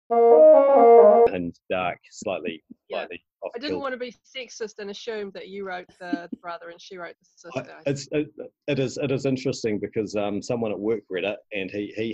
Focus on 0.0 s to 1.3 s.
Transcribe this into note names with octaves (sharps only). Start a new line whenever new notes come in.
A#3
D#4
C#4
C#4
A#3
G#3
A#3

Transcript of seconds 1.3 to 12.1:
unhinged, dark, slightly yeah. I didn't want to be sexist and assume that you wrote the brother and she wrote the sister. I, it's it, it is it is interesting because um, someone at work read it and he, he